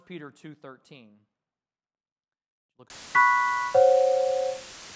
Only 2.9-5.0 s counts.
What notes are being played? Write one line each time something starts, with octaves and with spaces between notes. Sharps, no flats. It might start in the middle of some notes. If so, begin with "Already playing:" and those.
B5 C#6 F#6 B6
C5 C#5 F#5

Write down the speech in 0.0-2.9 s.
Peter 2:13. Look